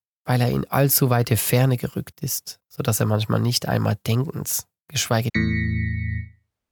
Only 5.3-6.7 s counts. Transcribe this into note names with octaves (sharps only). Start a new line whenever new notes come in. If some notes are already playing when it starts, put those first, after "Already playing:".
E2 A2 A#6 B6 C#7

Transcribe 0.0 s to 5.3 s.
Weil er in allzu weite Ferne gerückt ist, sodass er manchmal nicht einmal denkens, geschweige